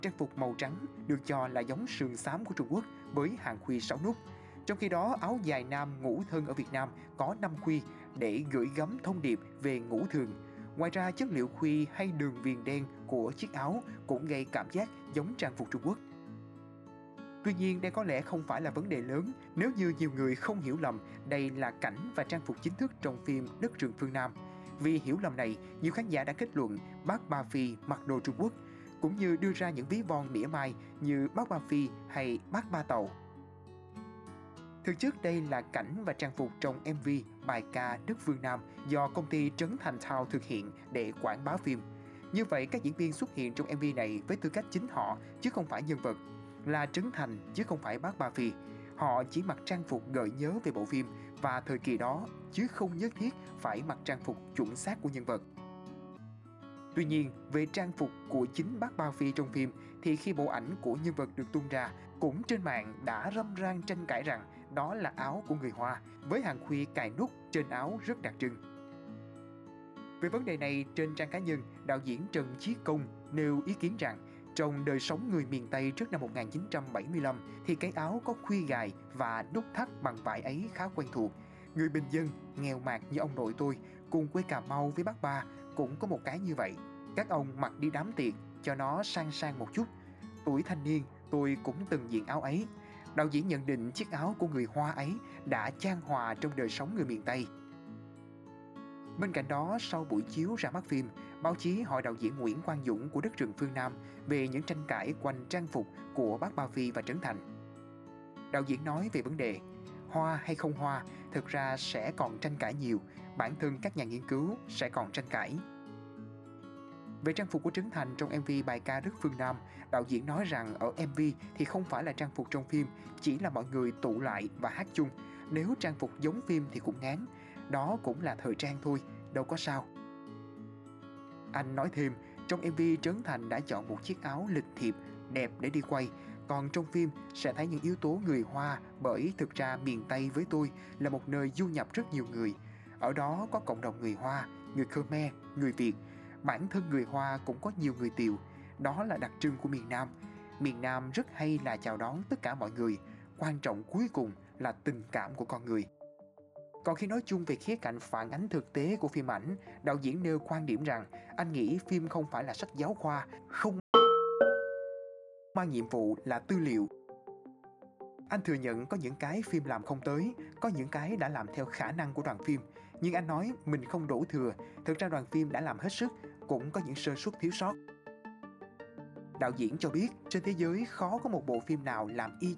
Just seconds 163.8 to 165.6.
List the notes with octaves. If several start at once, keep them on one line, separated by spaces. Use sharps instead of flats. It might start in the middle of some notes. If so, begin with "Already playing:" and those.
A#4 C#6
C#5